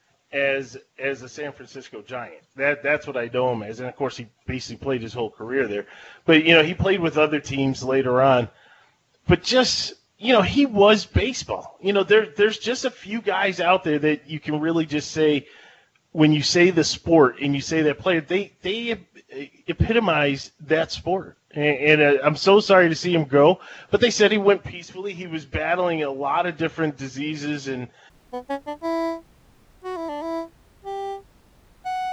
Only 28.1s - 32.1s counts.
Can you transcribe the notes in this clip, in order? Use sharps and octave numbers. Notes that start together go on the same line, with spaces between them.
B3
C#4
D4
E4
F#4
E4
D4
E4
G4
F#5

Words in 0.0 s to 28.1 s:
as as a San Francisco Giant. That that's what I know him as. And of course he basically played his whole career there. But you know he played with other teams later on. But just you know he was baseball. You know there there's just a few guys out there that you can really just say when you say the sport and you say that player they they epitomize that sport. And, and uh, I'm so sorry to see him go. But they said he went peacefully. He was battling a lot of different diseases, and